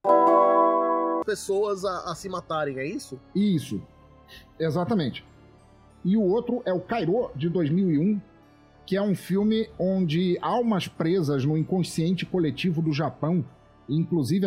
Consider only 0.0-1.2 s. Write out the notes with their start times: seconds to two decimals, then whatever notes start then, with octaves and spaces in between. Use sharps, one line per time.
0.04 G3 B3 E4
0.27 E4 C#6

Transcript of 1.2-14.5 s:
pessoas a, a, se matarem, é isso? Isso, exatamente. E o outro é o Cairo de 2001, que é um filme onde almas presas no inconsciente coletivo do Japão inclusive